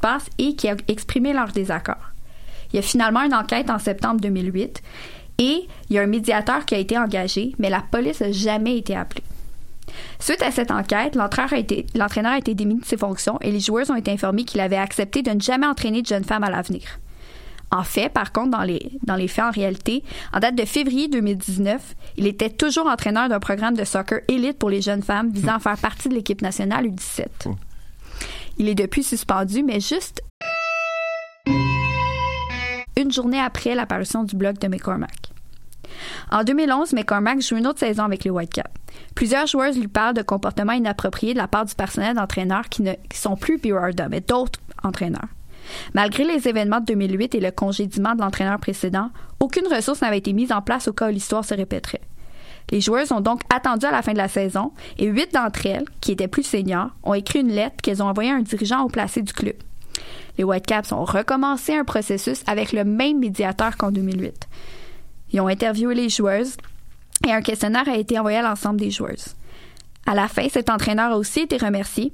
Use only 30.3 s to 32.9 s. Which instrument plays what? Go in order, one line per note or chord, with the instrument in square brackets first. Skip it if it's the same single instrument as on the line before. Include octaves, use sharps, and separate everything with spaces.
[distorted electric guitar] E5
[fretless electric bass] D1 C3 C#4 [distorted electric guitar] C5 [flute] B5
[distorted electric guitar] B3